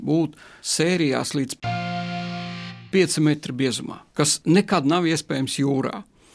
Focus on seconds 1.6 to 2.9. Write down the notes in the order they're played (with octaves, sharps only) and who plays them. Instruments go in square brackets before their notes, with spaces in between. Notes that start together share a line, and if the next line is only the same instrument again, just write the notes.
[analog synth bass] A#2 [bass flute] F3 [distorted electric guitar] F4 G4 [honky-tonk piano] F5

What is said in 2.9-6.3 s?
5 metru biezumā, kas nekad nav iespējams jūrā